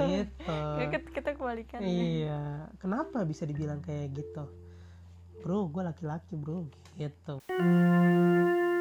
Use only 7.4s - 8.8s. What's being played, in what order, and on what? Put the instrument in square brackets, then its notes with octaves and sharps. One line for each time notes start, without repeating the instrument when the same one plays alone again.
[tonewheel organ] F#4
[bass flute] F3 [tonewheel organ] F4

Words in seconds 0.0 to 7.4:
gitu. Ya, kita, kita kebalikan Iya, kenapa bisa dibilang kayak gitu? Bro, gue laki-laki bro, gitu